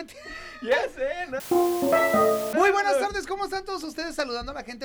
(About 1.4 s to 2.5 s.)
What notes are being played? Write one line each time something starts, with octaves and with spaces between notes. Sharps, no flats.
F4
C#4
E5
A3 D#5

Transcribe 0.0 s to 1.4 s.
ya sé, ¿no?